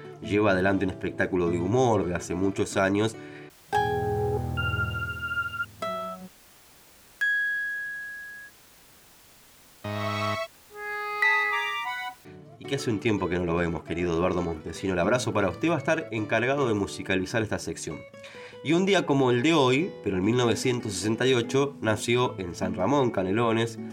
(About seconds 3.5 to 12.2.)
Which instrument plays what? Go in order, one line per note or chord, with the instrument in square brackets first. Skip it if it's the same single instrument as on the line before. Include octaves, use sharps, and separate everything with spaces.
[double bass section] E2 G#2 B2 [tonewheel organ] G#4 [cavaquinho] G5 G#5
[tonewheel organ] F6
[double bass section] F#3 [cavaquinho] E5
[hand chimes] G#6
[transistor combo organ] G#2 D#5 [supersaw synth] E5 C#6
[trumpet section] G#4
[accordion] A5 D#6 [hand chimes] B6
[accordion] A#5 D6
F#5 B5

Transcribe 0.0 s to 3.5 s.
lleva adelante un espectáculo de humor de hace muchos años